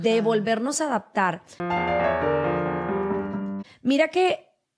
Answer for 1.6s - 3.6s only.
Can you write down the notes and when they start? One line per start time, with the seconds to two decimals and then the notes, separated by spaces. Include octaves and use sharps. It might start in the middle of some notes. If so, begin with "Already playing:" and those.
Already playing: F3
1.70 F5 A5
1.76 E2
1.87 D5 F5
1.99 E2 C#5 E5
2.21 D3 A#4 D5
2.44 F3
2.66 E2
2.89 G3
3.10 G2
3.33 G2